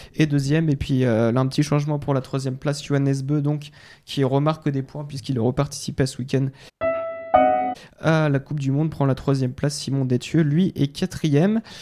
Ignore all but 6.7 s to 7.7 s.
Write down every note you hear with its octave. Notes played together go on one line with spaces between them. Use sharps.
E5
D#5 F#5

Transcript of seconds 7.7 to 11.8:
à la Coupe du Monde, prend la troisième place, Simon Détieux, lui est quatrième.